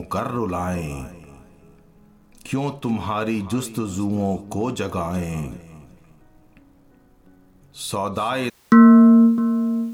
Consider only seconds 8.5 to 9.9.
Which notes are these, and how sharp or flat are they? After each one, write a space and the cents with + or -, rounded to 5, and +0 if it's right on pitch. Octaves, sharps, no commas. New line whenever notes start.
A#3 -25
A#3 -25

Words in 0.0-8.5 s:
कर रुलाएँ? क्यों तुम्हारी जुस्तजुओं को जगाएँ? सौदाए